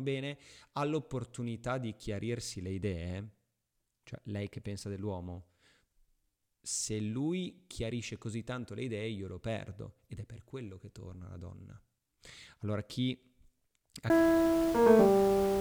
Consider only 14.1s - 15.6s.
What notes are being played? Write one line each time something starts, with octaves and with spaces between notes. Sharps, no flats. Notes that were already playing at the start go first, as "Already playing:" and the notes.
Already playing: E4
A#3
A3
G3